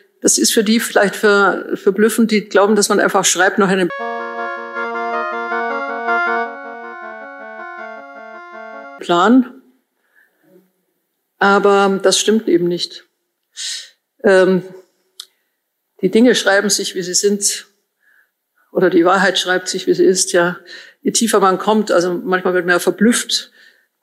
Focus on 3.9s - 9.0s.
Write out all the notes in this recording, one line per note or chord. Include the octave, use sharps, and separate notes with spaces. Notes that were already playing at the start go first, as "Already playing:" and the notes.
Already playing: C#5
A#3
F4
F4
A#3
A#3 F5
F4 F5
F4 D#5
A#3 F5
A#3 F#5
C#4 F5
A#3 F#5
F4 F5
A#3 F#5
C#4
A#3
F4
A3
C#4
A3
F4
A3 F5
C#4
A3
F4
A3
C#4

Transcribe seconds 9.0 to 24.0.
Plan. Aber das stimmt eben nicht. Ähm, die Dinge schreiben sich, wie sie sind, oder die Wahrheit schreibt sich, wie sie ist, ja. Je tiefer man kommt, also manchmal wird man ja verblüfft.